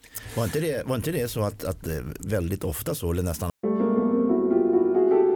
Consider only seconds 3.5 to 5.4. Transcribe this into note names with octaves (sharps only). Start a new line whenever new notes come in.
G3 A3
G#3 A#3
A3 B3
A#3 C4
E4 F#4
F4 G4
E4 F#4
F#4 G#4
G4 A4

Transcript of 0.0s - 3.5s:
Var inte det, var inte det så att, att eh, väldigt ofta så, eller nästan